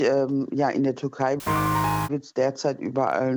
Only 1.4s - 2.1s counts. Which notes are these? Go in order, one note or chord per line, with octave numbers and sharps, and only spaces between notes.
G#1 G#2 D#3 C6
D6
C6
A#5
G#5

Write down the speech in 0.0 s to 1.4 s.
ähm, ja, in der Türkei